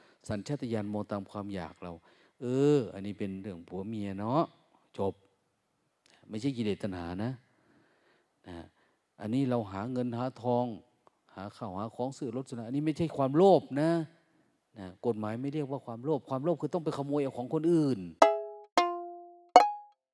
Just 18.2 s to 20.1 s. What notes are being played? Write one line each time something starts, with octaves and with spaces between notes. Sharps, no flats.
G#4 E5
F4
F#5 G#5